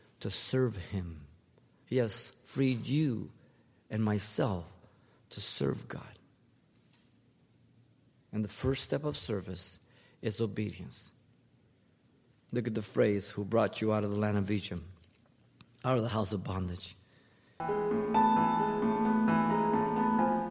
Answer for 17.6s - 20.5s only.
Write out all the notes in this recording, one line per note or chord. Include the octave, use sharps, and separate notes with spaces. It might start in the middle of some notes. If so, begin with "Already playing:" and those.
Already playing: E3 G5
G#3
A2
B3 A5
E3
G#3
A2
B3
E3
G#3 A#5
A2 A5
B3 A5
F3 G#5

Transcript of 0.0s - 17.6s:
to serve Him. He has freed you and myself to serve God. And the first step of service is obedience. Look at the phrase, who brought you out of the land of Egypt, out of the house of bondage,